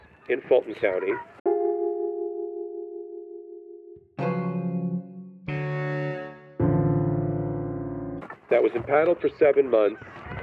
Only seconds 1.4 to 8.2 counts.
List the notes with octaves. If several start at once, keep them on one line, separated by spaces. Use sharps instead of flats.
F4 G4 G#4
C#3 F3 F#3 B4 C5
D2 D3 F#3 C#5
A1 D3 F3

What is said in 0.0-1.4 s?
in Fulton County,